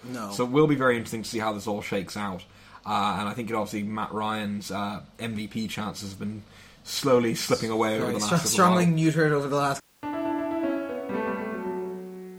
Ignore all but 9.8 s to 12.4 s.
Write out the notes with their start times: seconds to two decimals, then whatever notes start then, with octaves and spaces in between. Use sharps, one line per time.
10.03 D4
10.13 E4
10.25 D4
10.38 E4
10.51 E4
10.63 C#4
10.89 B3
11.09 G3
11.14 A3
11.27 G3
11.39 A3
11.52 F#3
11.64 F#3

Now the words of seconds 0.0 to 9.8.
No. So it will be very interesting to see how this all shakes out. Uh, and I think it obviously Matt Ryan's uh, MVP chances have been slowly slipping away over the last str- strongly neutered over the last.